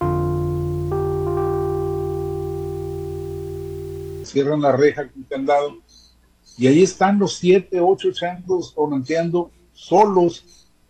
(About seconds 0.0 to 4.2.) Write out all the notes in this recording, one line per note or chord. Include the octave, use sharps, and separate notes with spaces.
G1 F2 D3 F4
G4
F4
G4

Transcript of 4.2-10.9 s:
cierran la reja con candado, y ahí están los siete, ocho changos volanteando solos,